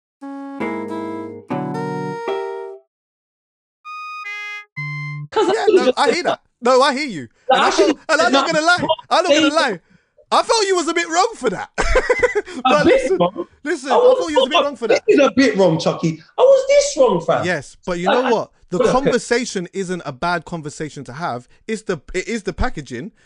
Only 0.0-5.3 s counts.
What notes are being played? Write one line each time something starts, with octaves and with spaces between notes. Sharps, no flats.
C#4
G#2 G#3 A#3 E4
E4
B2 D3 F#3 E4
A#4
G4 E5
D#6
G#4
D3 C6